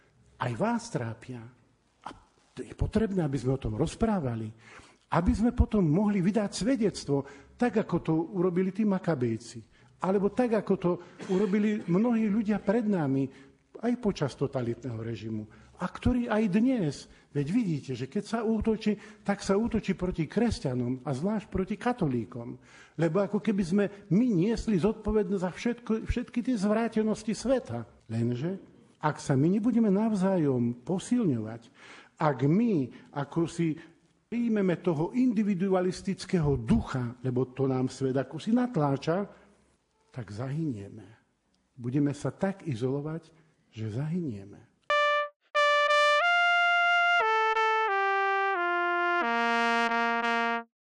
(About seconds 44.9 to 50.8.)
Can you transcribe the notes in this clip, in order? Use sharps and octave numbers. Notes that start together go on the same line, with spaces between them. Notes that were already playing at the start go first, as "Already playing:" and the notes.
Already playing: D5
D5
D5
F5
A4
A4
G4
F4
A#3
A#3
A#3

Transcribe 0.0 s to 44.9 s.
Aj vás trápia. A je potrebné, aby sme o tom rozprávali. Aby sme potom mohli vydať svedectvo, tak ako to urobili tí makabejci. Alebo tak, ako to urobili mnohí ľudia pred nami, aj počas totalitného režimu. A ktorí aj dnes Veď vidíte, že keď sa útočí, tak sa útočí proti kresťanom a zvlášť proti katolíkom. Lebo ako keby sme my niesli zodpovednosť za všetko, všetky tie zvrátenosti sveta. Lenže ak sa my nebudeme navzájom posilňovať, ak my ako si príjmeme toho individualistického ducha, lebo to nám svet ako si natláča, tak zahynieme. Budeme sa tak izolovať, že zahynieme.